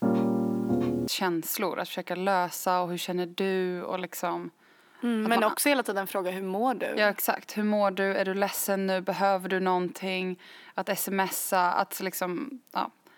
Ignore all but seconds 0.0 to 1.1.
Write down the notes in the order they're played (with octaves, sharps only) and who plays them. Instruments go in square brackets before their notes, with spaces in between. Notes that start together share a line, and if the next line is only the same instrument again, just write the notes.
[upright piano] A#2 G3 A#3 C#4 F4
E2 B2 G#3 C#4 F4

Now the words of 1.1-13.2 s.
känslor. Att försöka lösa och hur känner du och liksom. Mm, men också hela tiden fråga hur mår du? Ja exakt, hur mår du? Är du ledsen nu? Behöver du någonting? Att smsa, att liksom, ja.